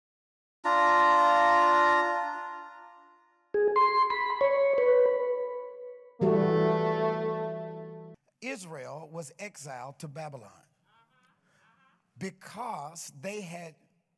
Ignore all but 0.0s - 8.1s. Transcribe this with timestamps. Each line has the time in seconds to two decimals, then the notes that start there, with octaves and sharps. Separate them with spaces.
0.65 D4 F4 A#5
3.54 G#4
3.76 C6
4.10 B5
4.41 C#5
4.78 B4
6.21 E3 G3 A3 F#4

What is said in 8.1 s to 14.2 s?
Israel was exiled to Babylon because they had